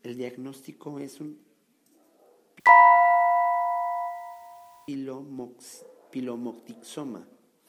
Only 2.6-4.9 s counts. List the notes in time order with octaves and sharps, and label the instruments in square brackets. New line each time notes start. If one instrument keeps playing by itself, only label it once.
[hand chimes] F5 A#5 B5 B6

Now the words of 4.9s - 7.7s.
pilomoctixoma.